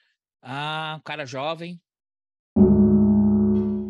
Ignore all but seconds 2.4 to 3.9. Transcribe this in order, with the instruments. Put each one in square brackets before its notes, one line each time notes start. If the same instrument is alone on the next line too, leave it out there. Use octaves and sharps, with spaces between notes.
[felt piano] D2 G#2